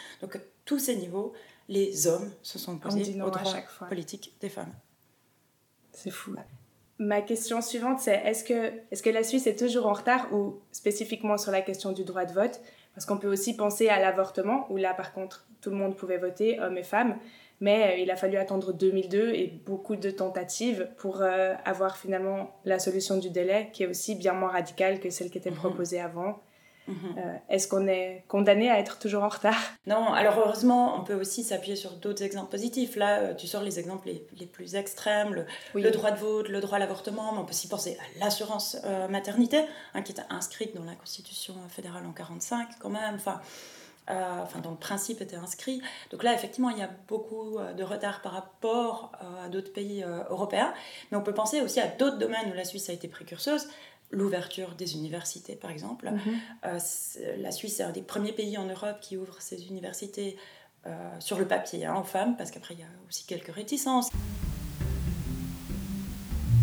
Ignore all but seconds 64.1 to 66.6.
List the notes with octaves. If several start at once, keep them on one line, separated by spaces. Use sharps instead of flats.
G#3
D3
C2
E3
C4
G3
B3
D2
A#2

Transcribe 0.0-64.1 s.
Donc, à tous ces niveaux, les hommes se sont opposés aux droits politiques des femmes. C'est fou. Ma question suivante, c'est est-ce que, est -ce que la Suisse est toujours en retard ou spécifiquement sur la question du droit de vote parce qu'on peut aussi penser à l'avortement, où là, par contre, tout le monde pouvait voter, hommes et femmes. Mais euh, il a fallu attendre 2002 et beaucoup de tentatives pour euh, avoir finalement la solution du délai, qui est aussi bien moins radicale que celle qui était mhm. proposée avant. Mhm. Euh, est-ce qu'on est condamné à être toujours en retard? Non, alors heureusement, on peut aussi s'appuyer sur d'autres exemples positifs. Là, euh, tu sors les exemples les, plus extrêmes, le, droit de vote, le droit à l'avortement, mais on peut aussi penser à l'assurance euh, maternité, hein, qui est inscrite dans la Constitution fédérale en 45 quand même. Enfin, enfin dont le principe était inscrit. Donc là, effectivement, il y a beaucoup de retard par rapport à d'autres pays européens, mais on peut penser aussi à d'autres domaines où la Suisse a été précurseuse l'ouverture des universités, par exemple. Mhm. la Suisse est un des premiers pays en Europe qui ouvre ses universités euh, sur le papier hein, aux femmes, parce qu'après il y a aussi quelques réticences